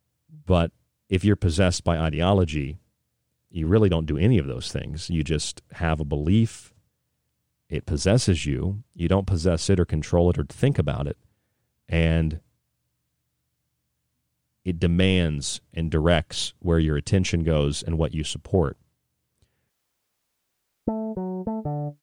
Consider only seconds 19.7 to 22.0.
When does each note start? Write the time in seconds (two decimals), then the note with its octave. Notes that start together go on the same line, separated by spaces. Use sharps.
20.87 A3
21.17 F#3
21.47 A3
21.65 D3